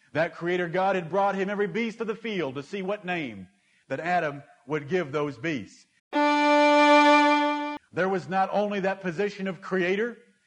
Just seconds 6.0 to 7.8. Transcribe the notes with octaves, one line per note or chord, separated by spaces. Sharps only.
D4 D5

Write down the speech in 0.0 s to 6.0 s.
That creator God had brought him every beast of the field to see what name that Adam would give those beasts.